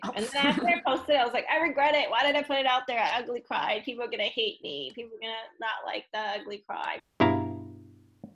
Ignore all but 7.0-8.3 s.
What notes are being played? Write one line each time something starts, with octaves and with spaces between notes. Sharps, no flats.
G2 B2 E4 F5 A#5